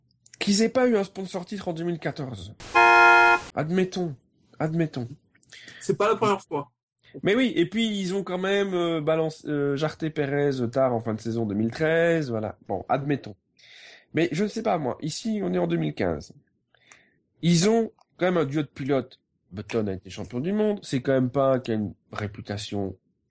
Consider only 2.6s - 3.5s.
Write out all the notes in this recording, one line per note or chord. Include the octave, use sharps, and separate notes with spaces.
F4 A#4 G#5 C6